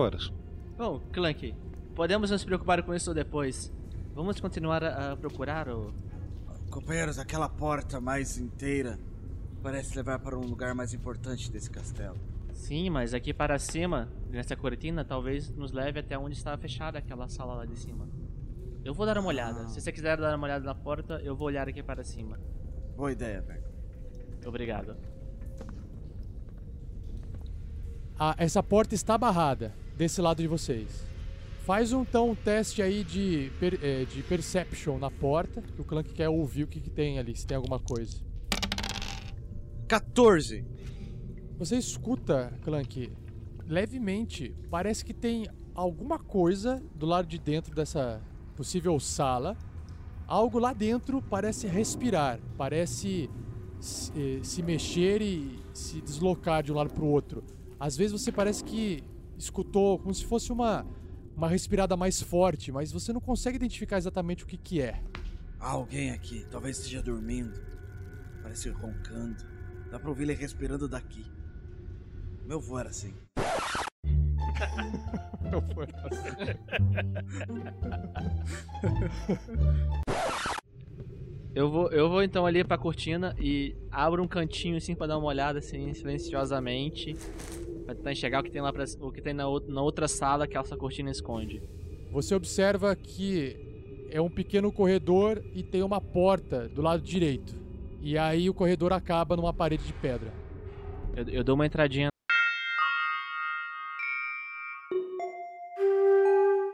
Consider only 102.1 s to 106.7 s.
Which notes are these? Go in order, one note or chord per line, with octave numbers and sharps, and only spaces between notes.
F6 G6 A#6 C7 C#7 E7
C#6 D#6
C#7 D7
F#4
F5
G4
G#5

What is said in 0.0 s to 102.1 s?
horas. Bom, Clank, podemos nos preocupar com isso depois. Vamos continuar a, a procurar o. Companheiros, aquela porta mais inteira parece levar para um lugar mais importante desse castelo. Sim, mas aqui para cima, nessa cortina, talvez nos leve até onde está fechada aquela sala lá de cima. Eu vou dar uma olhada. Se você quiser dar uma olhada na porta, eu vou olhar aqui para cima. Boa ideia, velho. Obrigado. Ah, essa porta está barrada desse lado de vocês. Faz um, então um teste aí de, per- eh, de perception na porta, que o Clank quer ouvir o que, que tem ali, se tem alguma coisa. 14. Você escuta, Clank, levemente, parece que tem alguma coisa do lado de dentro dessa possível sala. Algo lá dentro parece respirar, parece se, eh, se mexer e se deslocar de um lado para o outro. Às vezes você parece que escutou como se fosse uma, uma respirada mais forte, mas você não consegue identificar exatamente o que, que é. Há alguém aqui, talvez esteja dormindo. Parece roncando. Dá pra ouvir ele respirando daqui. Meu vô era assim. Meu era Eu vou, eu vou então ali pra cortina e abro um cantinho assim pra dar uma olhada assim silenciosamente. Pra tentar enxergar o que tem lá pra, o que tem na, na outra sala que essa cortina esconde. Você observa que é um pequeno corredor e tem uma porta do lado direito. E aí o corredor acaba numa parede de pedra. Eu, eu dou uma entradinha